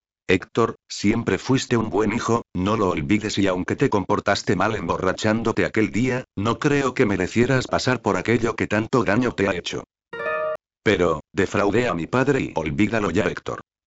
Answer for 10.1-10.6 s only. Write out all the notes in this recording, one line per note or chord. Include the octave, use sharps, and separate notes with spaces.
A#4
D5
D#5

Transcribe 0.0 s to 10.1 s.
Héctor, siempre fuiste un buen hijo, no lo olvides y aunque te comportaste mal emborrachándote aquel día, no creo que merecieras pasar por aquello que tanto daño te ha hecho.